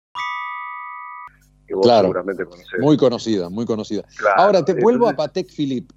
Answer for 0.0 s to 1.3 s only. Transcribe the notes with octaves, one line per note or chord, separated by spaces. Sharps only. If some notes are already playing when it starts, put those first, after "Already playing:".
B5 D6 D#6 B6 C#7